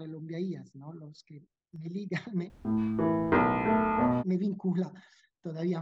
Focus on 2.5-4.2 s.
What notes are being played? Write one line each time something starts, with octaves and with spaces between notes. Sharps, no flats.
A2
E3
B1
A3
B2